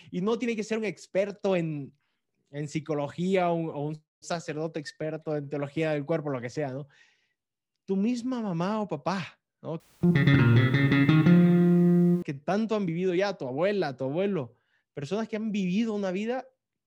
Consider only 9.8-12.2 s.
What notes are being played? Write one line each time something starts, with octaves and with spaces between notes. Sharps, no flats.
F3
C#3
C#3
G#2
A#2
C3
C#3
C#3
D#3
F3